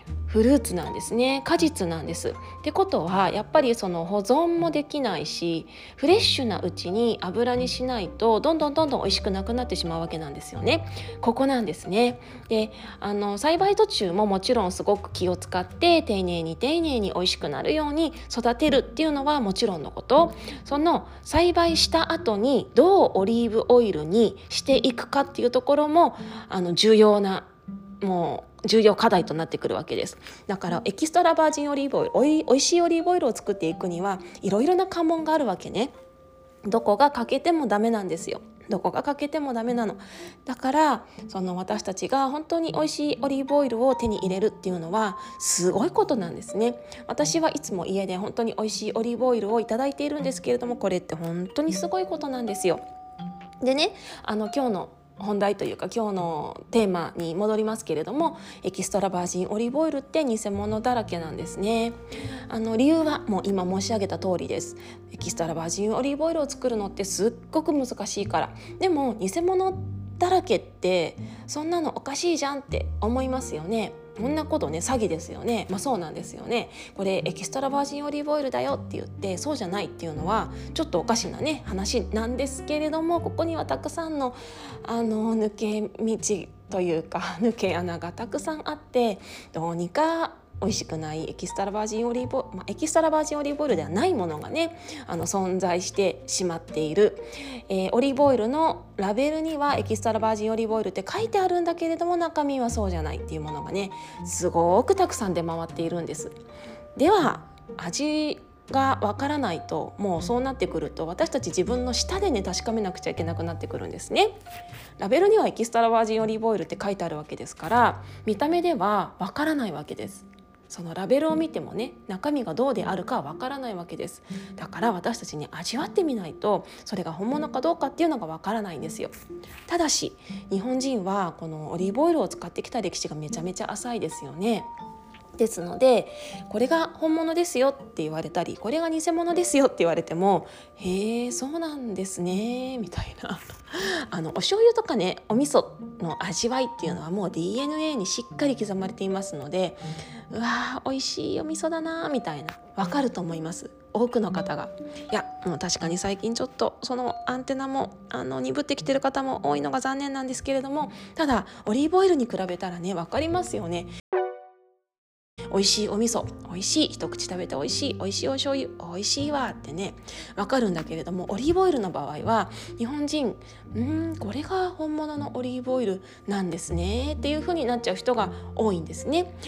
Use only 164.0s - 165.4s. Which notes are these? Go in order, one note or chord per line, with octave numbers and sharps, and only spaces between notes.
F#4 B4 D5 F#5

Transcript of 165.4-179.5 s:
美味しいお味噌美味しい一口食べて美味しい美味しいお醤油美味しいわってね分かるんだけれどもオリーブオイルの場合は日本人うんこれが本物のオリーブオイルなんですねっていう風になっちゃう人が多いんですね。